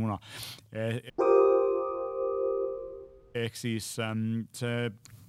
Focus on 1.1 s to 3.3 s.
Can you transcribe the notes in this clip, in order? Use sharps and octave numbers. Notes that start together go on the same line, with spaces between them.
F4 G4 A#4 C5 D6 D#6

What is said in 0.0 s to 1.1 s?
muna eh,.